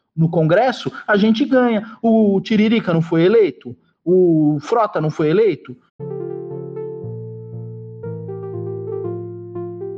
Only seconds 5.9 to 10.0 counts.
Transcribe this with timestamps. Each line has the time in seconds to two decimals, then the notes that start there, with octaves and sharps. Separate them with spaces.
5.99 C#3 F3 A4
6.10 G4
6.20 F4
6.30 G4
6.51 C#3 F3 A4
6.76 A4
7.01 A#2 F3
7.52 A#2 F3
8.03 A2 E3 A#4
8.28 G4
8.43 G4
8.53 A2 E3 F4
8.66 G4
8.87 A4
8.92 G4
9.04 A2 F3 F4
9.55 A2 F3 F4
9.81 G4